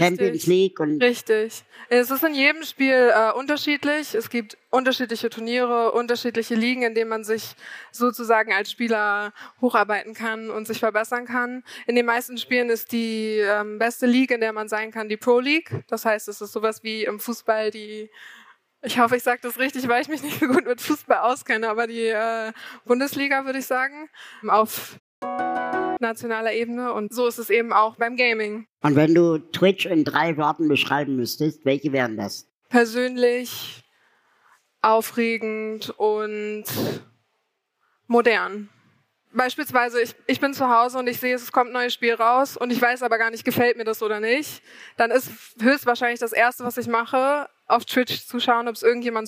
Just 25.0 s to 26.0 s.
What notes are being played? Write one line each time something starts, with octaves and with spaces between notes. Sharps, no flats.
B3 C#5
E3 F#5
E4 F#5
E3 F#4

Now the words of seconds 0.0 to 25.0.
Champions League und Richtig. Es ist in jedem Spiel äh, unterschiedlich. Es gibt unterschiedliche Turniere, unterschiedliche Ligen, in denen man sich sozusagen als Spieler hocharbeiten kann und sich verbessern kann. In den meisten Spielen ist die ähm, beste League, in der man sein kann, die Pro League. Das heißt, es ist sowas wie im Fußball die ich hoffe, ich sage das richtig, weil ich mich nicht so gut mit Fußball auskenne, aber die äh, Bundesliga würde ich sagen, auf